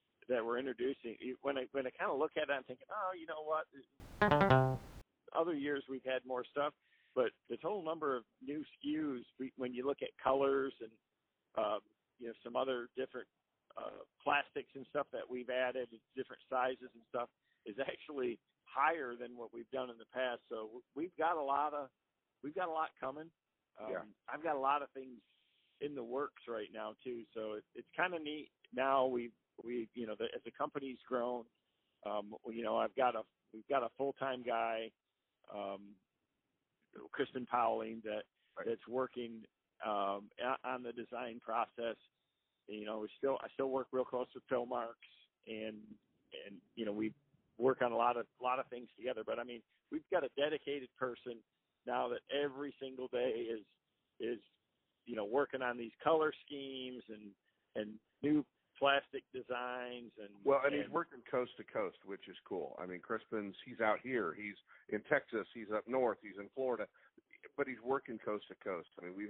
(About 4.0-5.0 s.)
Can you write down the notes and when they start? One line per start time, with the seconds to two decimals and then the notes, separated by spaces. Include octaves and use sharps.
4.22 G#3
4.31 D3
4.41 G3
4.50 C3